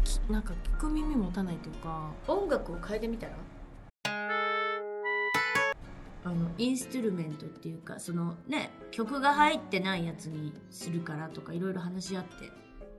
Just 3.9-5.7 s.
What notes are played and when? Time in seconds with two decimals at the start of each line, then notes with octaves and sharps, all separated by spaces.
4.05 G#3
4.29 A4
5.04 B5
5.34 A4 B4
5.55 C#5